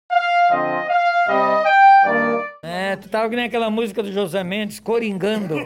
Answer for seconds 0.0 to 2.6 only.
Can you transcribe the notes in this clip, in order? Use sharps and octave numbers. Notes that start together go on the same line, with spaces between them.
F5
D3 F3 C4 D#5
F5
C3 G3 C4 D#5
G5
G2 D#3 A#3 D5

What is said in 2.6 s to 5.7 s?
É, tu tava que nem aquela música do José Mendes, coringando.